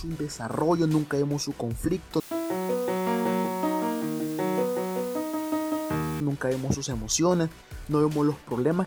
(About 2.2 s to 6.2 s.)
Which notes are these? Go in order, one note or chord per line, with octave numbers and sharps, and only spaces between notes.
E4
F#3
B3
F#3
A#3
F#3
F#3
D#4
A#3
D#3
D#3
F#3
B3
F#3
B3
D#4
D#4
D#4
D#4
D#2